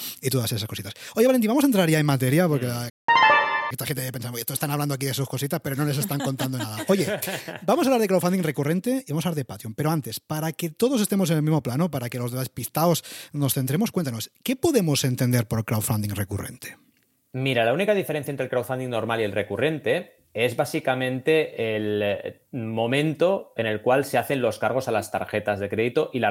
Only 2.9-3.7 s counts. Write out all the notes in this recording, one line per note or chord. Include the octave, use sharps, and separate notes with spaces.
A#5
C6
A5
D5